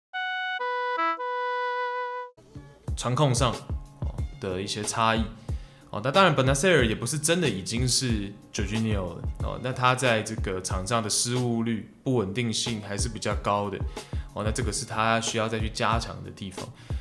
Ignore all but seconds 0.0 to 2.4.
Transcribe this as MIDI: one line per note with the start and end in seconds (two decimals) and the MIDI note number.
0.14 0.56 78
0.60 0.93 71
0.97 1.12 64
1.19 2.24 71